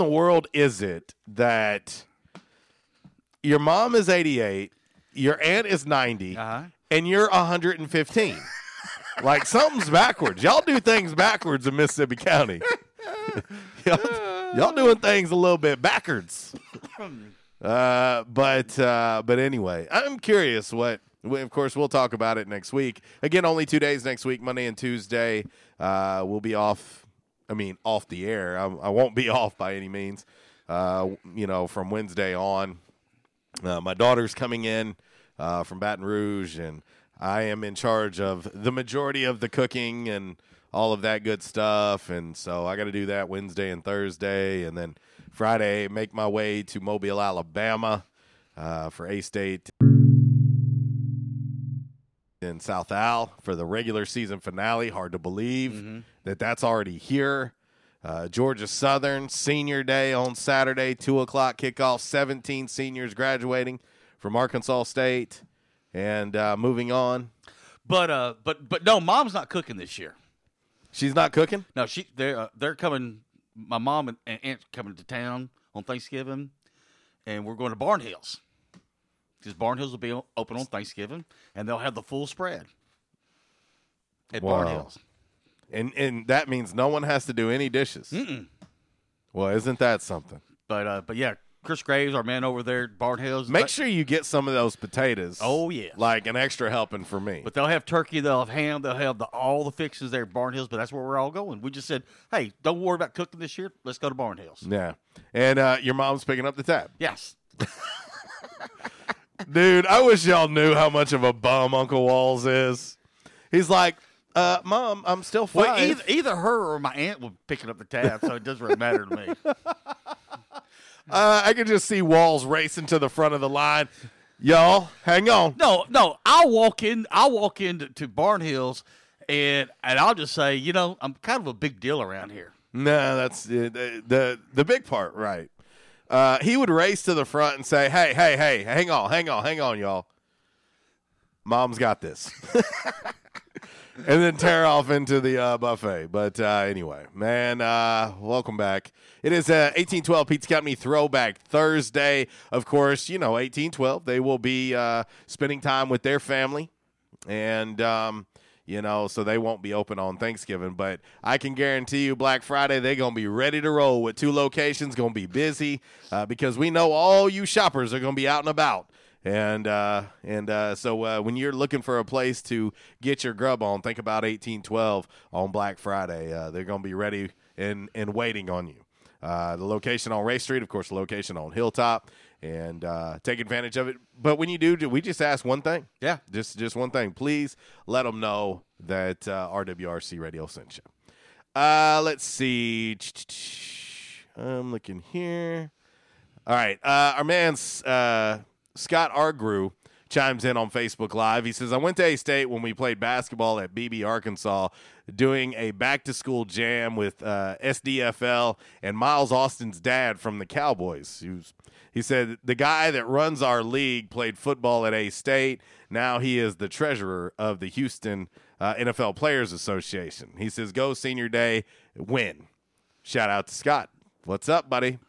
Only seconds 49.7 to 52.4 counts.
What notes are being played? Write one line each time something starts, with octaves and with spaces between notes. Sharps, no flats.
A#2 C#3